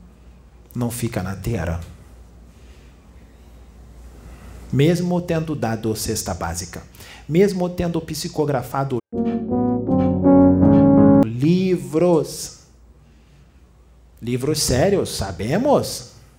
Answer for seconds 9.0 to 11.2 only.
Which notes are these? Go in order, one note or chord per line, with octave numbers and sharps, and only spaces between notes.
A1 A2 F#3 A#3
A1 A2 F#3 B3
F#1 F#2 D3 F#3 B3 C4
F#1 F#2 D3 F#3 B3 C#4
A#1 G#2 D#3 G#3 C#4
G#2 D#3 G#3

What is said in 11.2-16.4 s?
livros, livros sérios, sabemos,